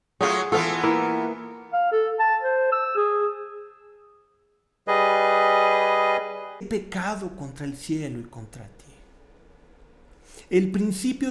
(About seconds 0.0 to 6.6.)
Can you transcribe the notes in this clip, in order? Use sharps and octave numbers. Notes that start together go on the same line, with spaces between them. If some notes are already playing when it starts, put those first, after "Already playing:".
F#3 A3 F4 G#4
E3 B3 F4 A4 F5
A#3 E4 B4
F5
A4
A5
C5
E6
G#4
G3 G#4 B4 D#5